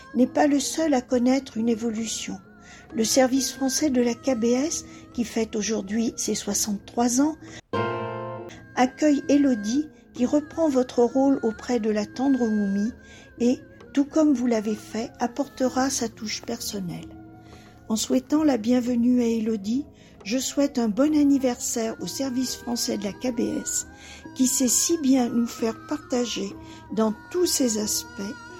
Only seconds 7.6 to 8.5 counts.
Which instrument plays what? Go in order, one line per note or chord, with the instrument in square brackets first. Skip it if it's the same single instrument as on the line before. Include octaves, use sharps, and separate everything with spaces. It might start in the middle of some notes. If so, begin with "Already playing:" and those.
[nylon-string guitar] A#2 A3 A#4 C5